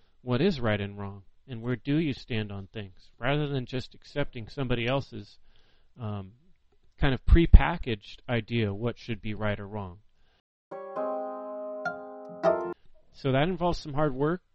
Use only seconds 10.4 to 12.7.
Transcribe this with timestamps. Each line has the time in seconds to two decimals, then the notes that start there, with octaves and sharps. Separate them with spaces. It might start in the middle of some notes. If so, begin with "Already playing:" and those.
10.71 G3 C#5
10.96 G#3 C4
11.86 F5
12.44 E4 F4 G4 A4 A#4 D#5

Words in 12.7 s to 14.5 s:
So that involves some hard work.